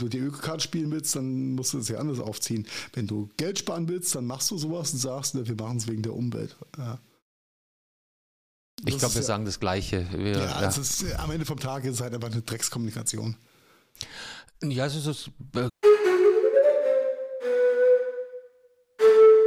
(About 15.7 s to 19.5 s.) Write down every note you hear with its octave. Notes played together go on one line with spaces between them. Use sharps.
G#4
F#4
G#4
A4
C5
C#5
D5
C5
B4
A4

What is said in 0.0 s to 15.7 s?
du die Ökokarte spielen willst, dann musst du es ja anders aufziehen. Wenn du Geld sparen willst, dann machst du sowas und sagst, ne, wir machen es wegen der Umwelt. Ja. Ich glaube, wir ja- sagen das Gleiche. Wir, Ja, ja, also es ist, am Ende vom Tag ist es halt einfach eine Dreckskommunikation. ja, es ist das be-